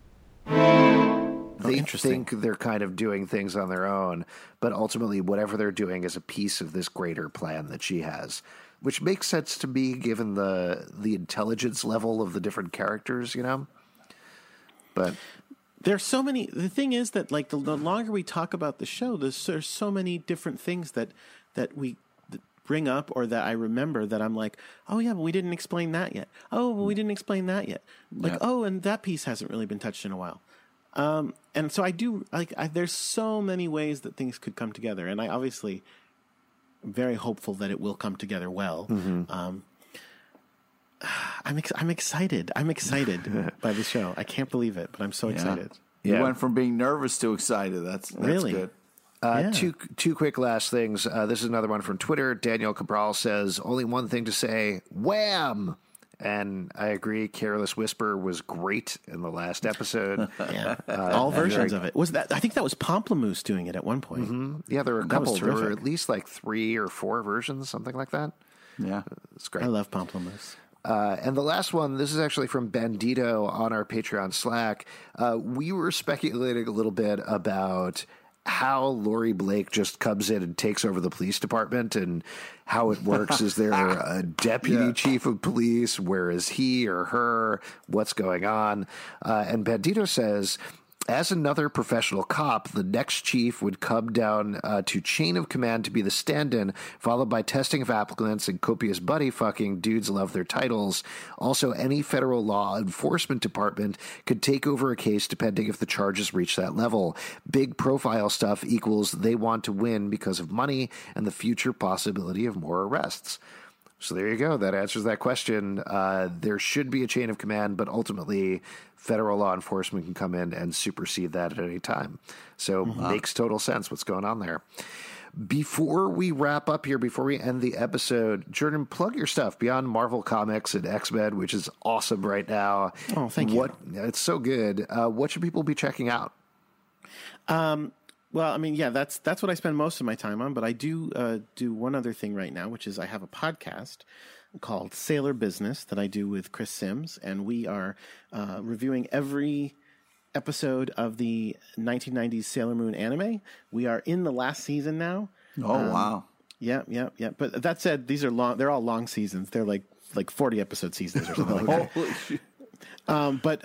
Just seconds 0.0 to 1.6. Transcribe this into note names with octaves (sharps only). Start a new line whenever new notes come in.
D#3 A3 C4 E4